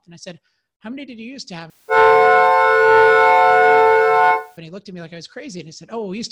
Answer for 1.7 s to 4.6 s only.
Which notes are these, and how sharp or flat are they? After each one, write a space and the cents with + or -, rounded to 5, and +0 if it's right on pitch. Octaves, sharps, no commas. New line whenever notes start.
A4 +15 C5 +5 F#5 -25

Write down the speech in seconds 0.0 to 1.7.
And I said, how many did you used to have?